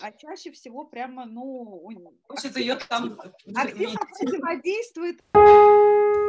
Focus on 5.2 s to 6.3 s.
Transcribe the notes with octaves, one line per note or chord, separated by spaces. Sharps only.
G#4